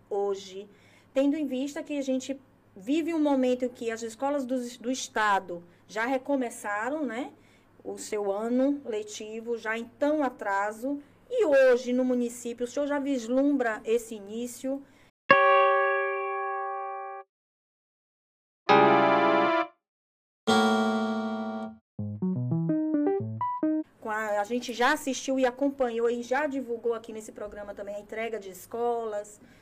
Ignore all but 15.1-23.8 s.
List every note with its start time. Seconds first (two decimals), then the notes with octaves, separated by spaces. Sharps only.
15.31 G4 C#5
18.69 C#2 G3 E4 F4 G#4 D5
20.48 A2 A#3 E4 F#4
21.99 G#2
22.22 F#3
22.36 B2
22.51 E3
22.69 D#4
22.94 D4
23.07 G4
23.20 A2
23.41 B5
23.63 D#4